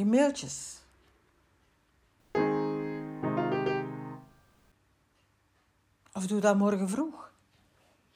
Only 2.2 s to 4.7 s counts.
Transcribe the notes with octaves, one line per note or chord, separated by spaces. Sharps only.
D#3 G#3 C4 D#4 G#4
C3 D#3 G#3 C4 D#4
F4
G4
G4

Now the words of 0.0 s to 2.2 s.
je mailtjes.